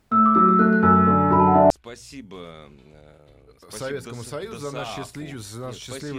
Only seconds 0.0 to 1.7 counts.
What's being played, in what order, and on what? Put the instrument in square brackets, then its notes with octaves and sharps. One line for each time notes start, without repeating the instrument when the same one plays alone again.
[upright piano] A2 [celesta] E6
[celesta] D6
[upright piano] F#3 [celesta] E6
[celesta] E6
[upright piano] A3 [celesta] F#6
[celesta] F#6
[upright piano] F#2 [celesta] E6
[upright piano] D3
[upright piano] F#2 [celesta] B5
[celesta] A5
F#5
[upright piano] D4 [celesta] E5